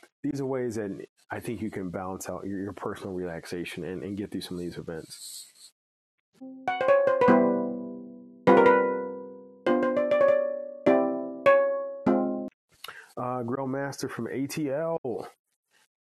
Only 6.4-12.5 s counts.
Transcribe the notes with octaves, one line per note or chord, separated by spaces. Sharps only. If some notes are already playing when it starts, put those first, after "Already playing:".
Already playing: C4
F#5
C5
C#5
C5
B4
G3 B3 E4 G4 C5
G3 C4 F4 B4
A#4
B4
B3 D4 F4 C5
C5
D5
D5
C#5
D5
C4 E4 G4 D5
C#5
G#3 C4 F4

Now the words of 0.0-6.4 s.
these are ways that I think you can balance out your, your personal relaxation and, and get through some of these events.